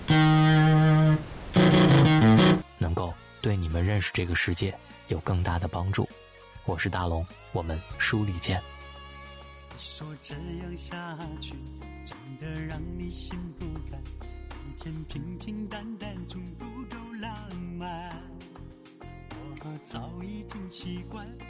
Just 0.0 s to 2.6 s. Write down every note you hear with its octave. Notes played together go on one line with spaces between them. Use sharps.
D#3
D#3 F#3
D#3 F#3
C#3 E3
D#3
A2
D#3 F#3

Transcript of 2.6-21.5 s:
能够对你们认识这个世界有更大的帮助。我是大龙，我们书里见。说这样下去，真的让你心不甘。天平平淡淡，总不够浪漫。我早已经习惯